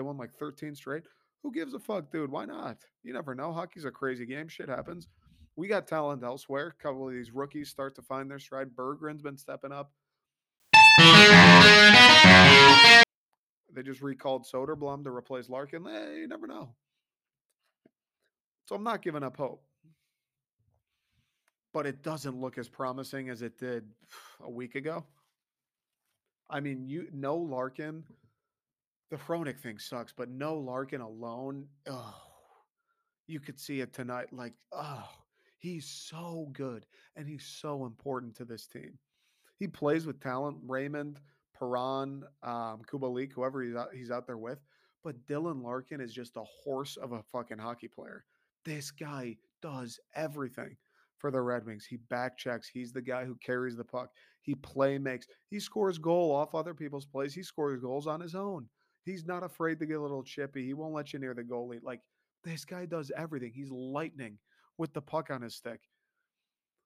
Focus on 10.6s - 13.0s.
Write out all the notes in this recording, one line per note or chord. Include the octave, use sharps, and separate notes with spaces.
A5
E3
G#3
F2
F2
G#3
B3
D#4
F#2
C#3
A#4
A#3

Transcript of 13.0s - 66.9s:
They just recalled Soderblom to replace Larkin. Hey, you never know. So I'm not giving up hope but it doesn't look as promising as it did a week ago. I mean, you no Larkin. The Hronek thing sucks, but no Larkin alone. Oh, you could see it tonight. Like, oh, he's so good and he's so important to this team. He plays with talent. Raymond, Perron, um, Kubalik, whoever he's out, he's out there with. But Dylan Larkin is just a horse of a fucking hockey player. This guy does everything for the Red Wings. He back checks. He's the guy who carries the puck. He play makes. He scores goal off other people's plays. He scores goals on his own. He's not afraid to get a little chippy. He won't let you near the goalie. Like this guy does everything. He's lightning with the puck on his stick.